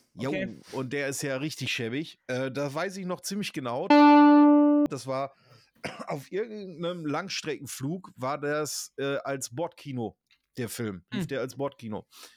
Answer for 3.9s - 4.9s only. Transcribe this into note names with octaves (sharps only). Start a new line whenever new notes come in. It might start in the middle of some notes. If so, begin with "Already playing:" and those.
Already playing: D4